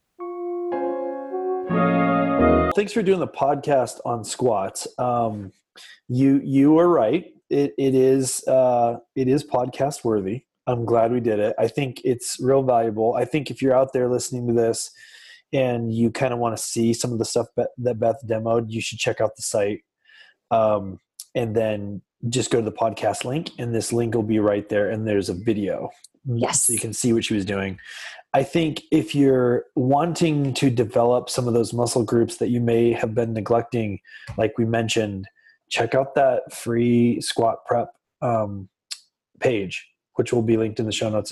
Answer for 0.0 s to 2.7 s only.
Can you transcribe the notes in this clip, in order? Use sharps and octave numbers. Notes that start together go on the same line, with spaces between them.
F4 C#6
C#4 C5 G#5
F#4
A2 F3 A#3 C#4 A4 C#5 D#5 F5
D#2 E3 G#3 B3 F#4 A#4 D#5 F5